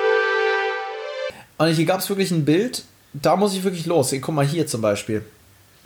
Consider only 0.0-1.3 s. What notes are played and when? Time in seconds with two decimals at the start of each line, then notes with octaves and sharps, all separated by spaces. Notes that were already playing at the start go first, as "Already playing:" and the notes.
Already playing: G4 A4 B4
0.88 C5 D5